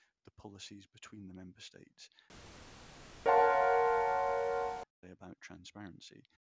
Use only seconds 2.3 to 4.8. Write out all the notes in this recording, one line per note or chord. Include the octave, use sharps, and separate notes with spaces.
A#4 C#5 F5 F#5 A5 C6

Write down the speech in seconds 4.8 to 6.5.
about transparency.